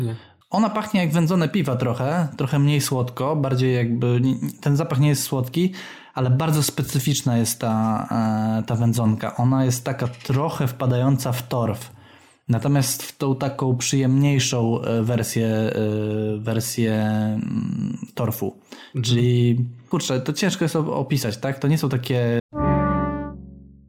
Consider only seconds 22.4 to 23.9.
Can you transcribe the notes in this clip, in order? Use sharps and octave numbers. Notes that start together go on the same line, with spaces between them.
C#2 C#3 F#3 D4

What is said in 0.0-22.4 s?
nie. Ona pachnie jak wędzone piwa trochę, trochę mniej słodko, bardziej jakby, nie- nie- ten zapach nie jest słodki, ale bardzo specyficzna jest ta, e, ta wędzonka. Ona jest taka trochę wpadająca w torf. Natomiast w tą taką przyjemniejszą e, wersję, e, wersję mm, torfu. Czyli, kurczę, to ciężko jest opisać, tak? To nie są takie